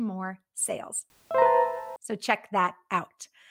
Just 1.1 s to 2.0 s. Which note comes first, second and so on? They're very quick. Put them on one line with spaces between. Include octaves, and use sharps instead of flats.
E5 C5 A#5 B4 A5